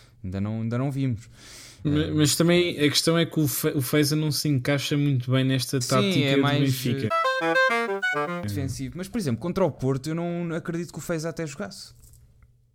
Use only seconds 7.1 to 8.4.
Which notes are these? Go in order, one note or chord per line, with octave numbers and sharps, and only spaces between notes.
E5
C5
E3
C5
A#3
G3
F#5
D3
F3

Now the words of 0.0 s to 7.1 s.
ainda não, ainda não vimos. Mas, mas, também a questão é que o, Fe, o Feza não se encaixa muito bem nesta Sim, tática é mais Benfica.